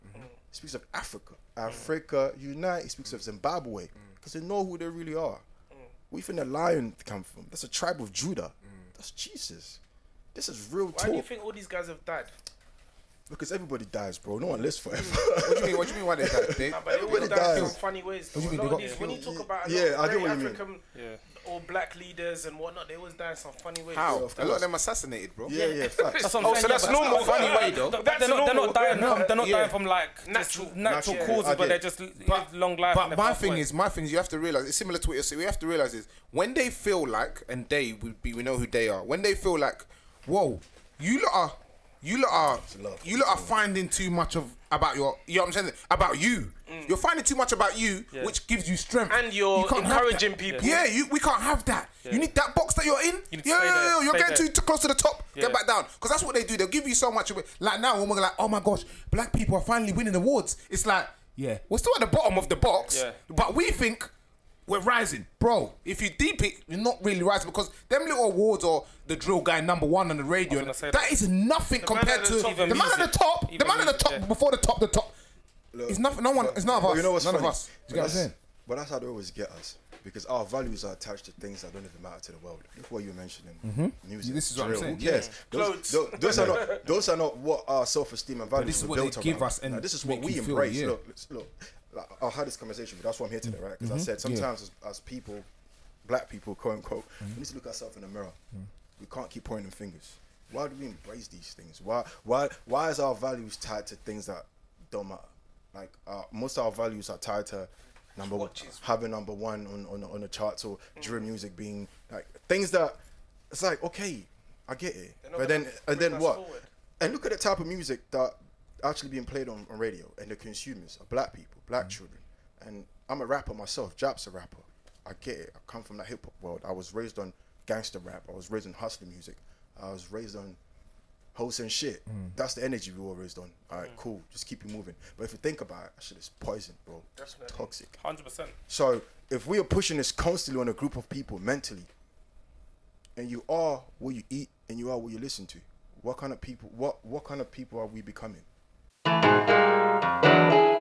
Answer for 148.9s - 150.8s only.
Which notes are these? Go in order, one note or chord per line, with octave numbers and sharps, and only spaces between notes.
E3 A3
G#2 B2 G#4
A#2 G3 G#3 A#3
F2
E2 F3 F#3 G#3 D4 B4
E4 G#4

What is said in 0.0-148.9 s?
Mm-hmm. He speaks of Africa, Africa Unite. He speaks of Zimbabwe because they know who they really are. Mm. Where think the lion come from? That's a tribe of Judah. That's Jesus. This is real Why do you think all these guys have died? Because everybody dies, bro. No one lives forever. What do you mean? What do you mean? Why they die? They, Nah, but they Everybody all die in funny ways. What do you mean? lot They of got- these, when you talk about a Yeah, lot of I get great what you mean. African Yeah. or black leaders and whatnot, they always die in some funny ways. how? of A lot of them assassinated, bro. yeah, yeah, facts. That's what I'm Oh, saying, so that's but normal. not funny way though. though. That's they're not. They're not dying. No, from, they're not yeah. dying from like Natural- natural natural, causes, I but they're just live long life. But my thing is, my thing is, you have to realize it's similar to what you're saying. We have to realize is when they feel like, and they would be, we know who they are. When they feel like, whoa, you lot are, you lot are, you lot are finding too much of about your, you know what I'm saying, about you. You're finding too much about you, Mm. Yeah. which gives you strength. And you're You encouraging people. Yeah, you, we can't have that. You need that box that you're in. You need yeah, yeah, yeah, you're getting there. too, too close to the top. Yeah. Get back down, because that's what they do. They'll give you so much of it. Like now, when we're like, oh my gosh, black people are finally winning awards. It's like, yeah, we're still at the bottom of the box, Yeah. but we think we're rising, bro. If you deep it, you're not really rising because them little awards or the drill guy number one on the radio. That, that is nothing compared to the top, the even man at the music, top. The even man at the top yeah. before the top, the top. Look, It's nothing. No one. It's none of us. You know what's none funny? of us. But you get what I'm that's- saying? But that's how they always get us. Because our values are attached to things that don't even matter to the world. Look what you were mentioning. Mm-hmm. Music. This is what I'm saying. Who cares? Those, those, those are not those are not what our self esteem and values this is were what they built give around. us and Now, this is what we you feel, embrace. yeah. Look, look. Like, I'll have this conversation, but that's why I'm here today, right? Because I said Mm-hmm. Yeah. sometimes as, as people, black people, quote unquote, Mm-hmm. we need to look ourselves in the mirror. We can't keep pointing fingers. Why do we embrace these things? Why why why is our values tied to things that don't matter? Like uh, most of our values are tied to number one, having number one on on, on the charts or drill music being like things that it's like okay, I get it, but then and then what? forward. And look at the type of music that actually being played on, on radio and the consumers are black people, black mm. children. And I'm a rapper myself. Jap's a rapper. I get it. I come from that hip hop world. I was raised on gangster rap. I was raised on hustler music. I was raised on wholesome shit. Mm. That's the energy we were raised on. All right, mm. cool. Just keep you moving. But if you think about it, that shit is poison, bro. Definitely. Toxic. Hundred percent. So if we are pushing this constantly on a group of people mentally, and you are what you eat and you are what you listen to, what kind of people? What what kind of people are we becoming?